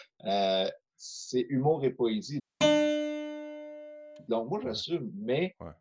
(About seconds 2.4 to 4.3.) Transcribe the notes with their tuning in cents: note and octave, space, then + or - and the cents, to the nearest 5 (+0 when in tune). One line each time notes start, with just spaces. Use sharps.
D4 +35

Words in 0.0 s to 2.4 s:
euh, c'est humour et poésie.